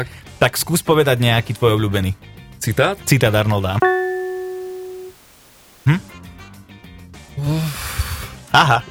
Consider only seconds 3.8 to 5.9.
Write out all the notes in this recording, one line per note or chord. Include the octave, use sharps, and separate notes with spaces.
F#4 A6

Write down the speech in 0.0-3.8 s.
tak. tak skús povedať nejaký tvoj obľúbený. Citát? Citát Arnolda.